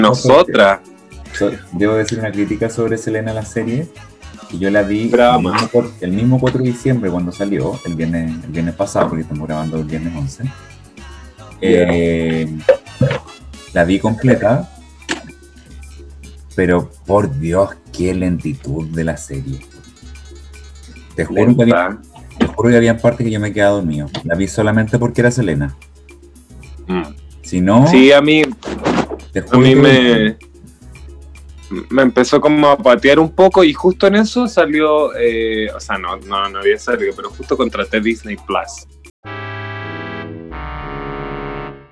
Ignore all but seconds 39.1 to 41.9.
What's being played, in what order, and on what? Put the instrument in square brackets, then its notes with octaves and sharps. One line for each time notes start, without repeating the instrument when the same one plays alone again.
[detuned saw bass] G#2 [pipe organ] C#4 E4 G4
[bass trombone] E2
[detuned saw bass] B1 [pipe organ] D3 D#3
[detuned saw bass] D#1 [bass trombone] C#2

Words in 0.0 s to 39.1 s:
nosotras. sobre- so- debo decir una crítica sobre Selena la serie. Que yo la vi el mismo, el mismo 4 de diciembre cuando salió, el viernes, el viernes pasado, porque estamos grabando el viernes 11. Eh, la vi completa, pero por Dios, qué lentitud de la serie. Te juro, que había, te juro que había partes que yo me he quedado dormido. La vi solamente porque era Selena. Mm. Si no, Sí, a mí, te a mí que- me, me empezó como a patear un poco y justo en eso salió, eh, o sea, no, no, no había salido, pero justo contraté Disney Plus.